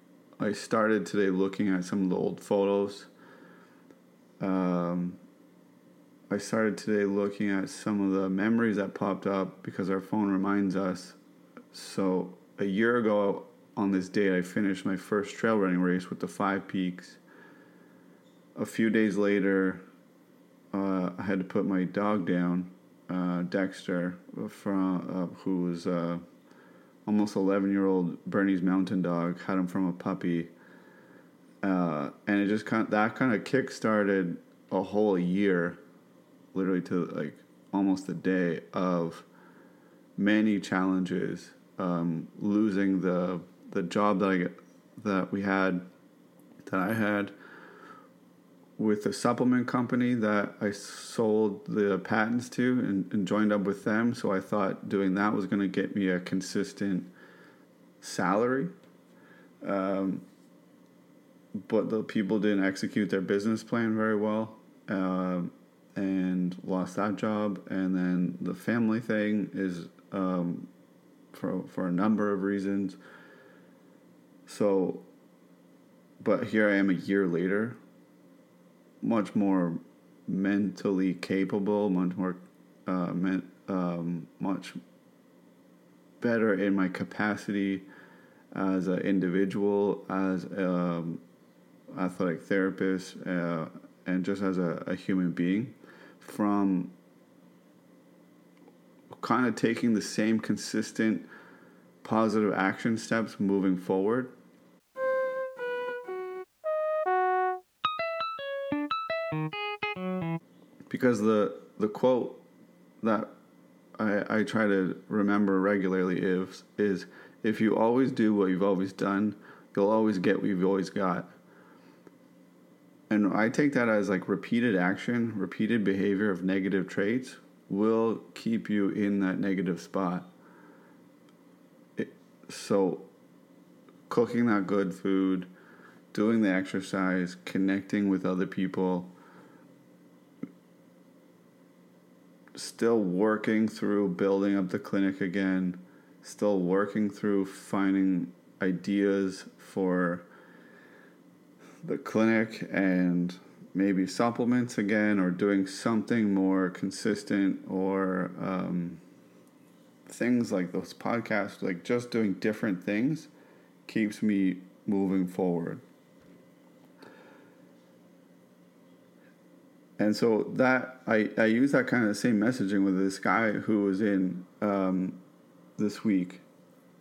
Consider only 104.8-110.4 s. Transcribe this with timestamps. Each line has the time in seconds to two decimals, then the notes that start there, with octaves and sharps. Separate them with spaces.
104.99 C5
105.58 B4
106.05 F#4
106.65 D#5
107.06 F#4
107.85 D#6
107.99 E5
108.20 E6
108.39 C#5
108.72 D4
108.91 E6
109.10 E5
109.32 D#3
109.53 G#4
109.83 G#4
109.96 F#3
110.22 E3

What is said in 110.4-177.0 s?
Because the the quote that I, I try to remember regularly is is if you always do what you've always done, you'll always get what you've always got. And I take that as like repeated action, repeated behavior of negative traits will keep you in that negative spot. It, so, cooking that good food, doing the exercise, connecting with other people, still working through building up the clinic again, still working through finding ideas for the clinic and maybe supplements again or doing something more consistent or um, things like those podcasts, like just doing different things keeps me moving forward. And so that I, I use that kind of same messaging with this guy who was in um, this week.